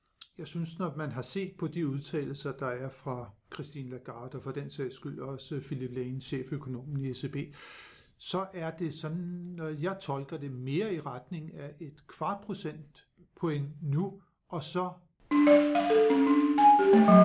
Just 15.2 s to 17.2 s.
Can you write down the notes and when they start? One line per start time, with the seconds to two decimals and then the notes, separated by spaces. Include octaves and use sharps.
15.31 D4
15.47 D5
15.75 F5
15.90 A4
16.10 C#4
16.27 D4
16.58 G#5
16.79 G4
16.93 A3
17.08 F#3